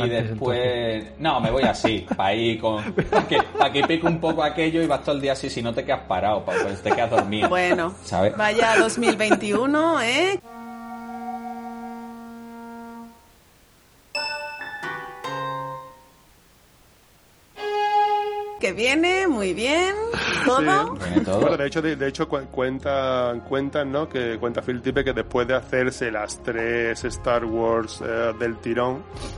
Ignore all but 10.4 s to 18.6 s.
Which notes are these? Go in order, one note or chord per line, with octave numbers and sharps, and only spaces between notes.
A#3 F#5
D5 A5 F#6 E7
G#5 A6
F#4 G4 B4
C#3 C5 A#5
G#4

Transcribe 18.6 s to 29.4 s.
Que viene, muy bien, todo. Viene todo. Bueno, de hecho, de, de hecho cu- cuentan, cuentan, ¿no? Que cuenta Phil Tippett que después de hacerse las tres Star Wars eh, del tirón,